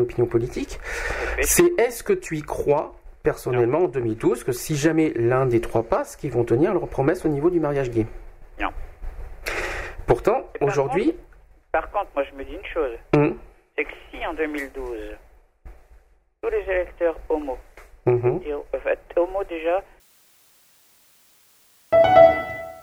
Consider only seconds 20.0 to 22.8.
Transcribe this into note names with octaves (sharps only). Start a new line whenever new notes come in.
E5
F#5
E5